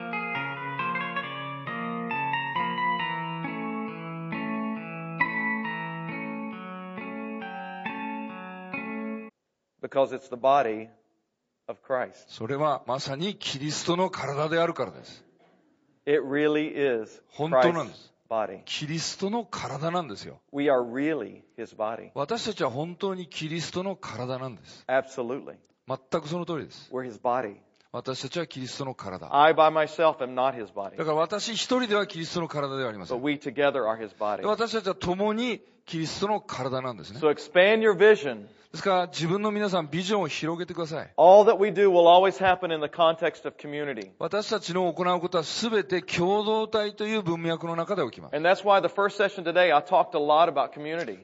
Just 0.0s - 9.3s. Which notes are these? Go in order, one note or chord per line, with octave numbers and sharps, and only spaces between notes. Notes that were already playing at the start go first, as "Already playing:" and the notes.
Already playing: F3 A#3
G#4
C#3 A#4
B4
F3 A#3 C5
C5
C#5
C#5
C#3 D5
F3 A#3 D#5
C#3 A5
A#5
F3 A#3 B5
B5
E3 A#5
A3 C#4
E3
A3 C#4
E3
A3 C#4 B5
E3 A#5
A3 C#4
F#3
A3 C#4
F#3 G5
A3 C#4 A5
F#3
A3 C#4